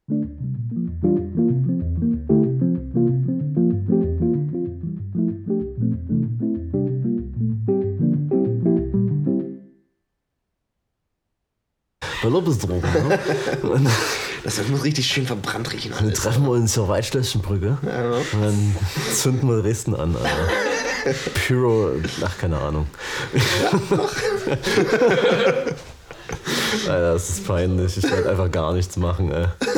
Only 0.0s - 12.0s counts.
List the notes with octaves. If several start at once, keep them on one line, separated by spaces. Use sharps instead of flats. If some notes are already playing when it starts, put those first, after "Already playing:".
D3 A3 D4
D2
C3 G3
A#2
F3 A#3
E2
E3 G3 D4 F4
F2
E3 A#3 F4
C3
F3 C4
E2
E3 A#3
D2
D3 A3 E4 G4
C3
F3 C4
C2
C3 E3 A#3 F4
C3
F3 C4
D3
F3 A#3 F4
G2
F3 A3 C4 G4
E2
E3 A#3 F4
D3
F3 C4 F4
F2
E3 G3
G2
F3 A3 E4
G2
F3 A3 D4 G4
C2
A#2 F3 A3 C4
E2
C3 E3 A3 D4
A#2
A3 C4 E4
E2
C3 G3 D4 G4
C3
G3 A#3 F4
C2
A#2 A3
A2
G3 C4 G4
G2
D3 F3 A#3 D4
D3
G3 C4 E4 G4
A#2
F3 A#3 E4 G4
C2
A#2 G3
D3
G3 C4 E4 G4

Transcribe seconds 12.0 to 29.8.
Böller besorgen. Ne? Das muss richtig schön verbrannt riechen. dann treffen wir uns zur Waldschlösschenbrücke und dann zünden wir Dresden an. Alter. Pyro, ach, keine Ahnung. Alter, das ist peinlich. Ich werde einfach gar nichts machen, ey.